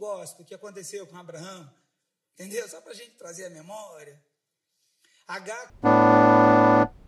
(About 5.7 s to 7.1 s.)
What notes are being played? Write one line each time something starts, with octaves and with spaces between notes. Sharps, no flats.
A2 B3 D4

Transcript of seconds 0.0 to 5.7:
gospel que aconteceu com Abraão, entendeu? Só para a gente trazer a memória. H,